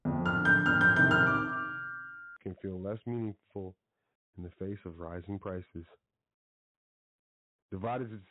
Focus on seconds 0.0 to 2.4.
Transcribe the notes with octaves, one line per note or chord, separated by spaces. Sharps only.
F2
F6
D3
G6
F2 F6
G6
C3 D#3 G6
F6
D6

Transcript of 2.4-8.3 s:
can feel less meaningful in the face of rising prices. Divided